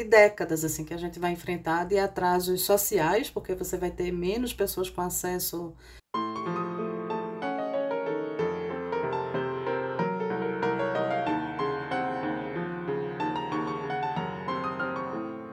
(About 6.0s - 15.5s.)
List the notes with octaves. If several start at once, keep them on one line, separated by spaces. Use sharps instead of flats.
A2 C6
C#6
F3
D#6
A3
A3 A5
C#4 F#5
D#5
C#4 C#5
A#4
D#3 A4
F2 A4
C4 A4
A#4
C3
A5
C3 C5
C4 A#4
F#3 A#4
A4
C2
A#4
C2 A#4
C#5
C2 D#5
F5
D#2 A5
C#3 C6
C4 F#5
D#2
F3
C#3
D#2 A5
A#5
D#2 C#6
C#6
C#3
F#5
A5
F#2 A#5
C4 C6
D#6
C4 F6
C#6
A2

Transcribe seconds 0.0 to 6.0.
décadas, assim, que a gente vai enfrentar de atrasos sociais, porque você vai ter menos pessoas com acesso